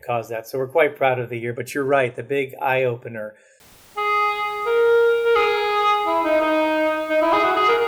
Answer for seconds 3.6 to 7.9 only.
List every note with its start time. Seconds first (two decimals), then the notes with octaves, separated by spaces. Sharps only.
3.97 G#4
4.66 A#4
5.25 A#4
5.35 G#4
6.06 E4
6.24 D#4
6.40 D#4
7.10 D#4
7.22 E4
7.33 G#4
7.44 F#4
7.56 G#4
7.68 A#4